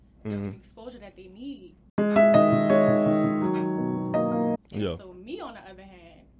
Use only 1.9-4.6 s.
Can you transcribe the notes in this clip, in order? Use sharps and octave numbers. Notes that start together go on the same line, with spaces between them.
G#3
G#3 E5
D#3 D#5
D#3
G#3 C#5
D#3
D#3
D#3
F#3
F#3
B2
B2
A#3 D#5
A#3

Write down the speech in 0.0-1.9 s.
the Mhm. exposure that they need.